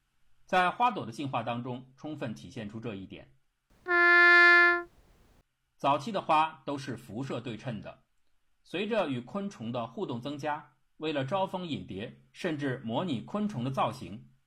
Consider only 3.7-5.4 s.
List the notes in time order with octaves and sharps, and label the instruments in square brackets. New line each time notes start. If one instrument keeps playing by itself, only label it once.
[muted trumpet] F4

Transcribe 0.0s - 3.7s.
在花朵的进化当中，充分体现出这一点。